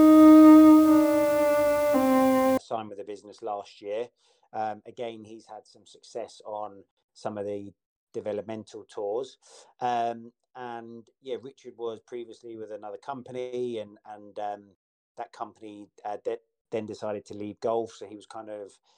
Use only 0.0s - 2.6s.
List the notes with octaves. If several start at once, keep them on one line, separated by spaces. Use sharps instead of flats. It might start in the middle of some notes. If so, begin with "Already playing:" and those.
Already playing: D#4
D4
C4